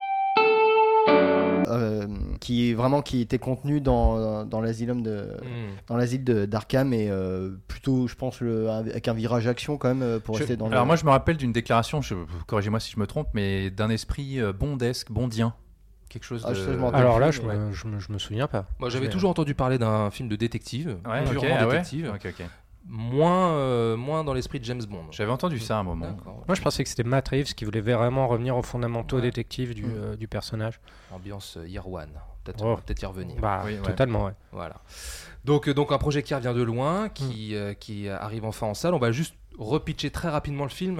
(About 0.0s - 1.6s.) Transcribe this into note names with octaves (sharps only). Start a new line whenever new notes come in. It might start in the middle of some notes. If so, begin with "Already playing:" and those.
Already playing: G5
A4
F#2 F#3 A3 D4 D5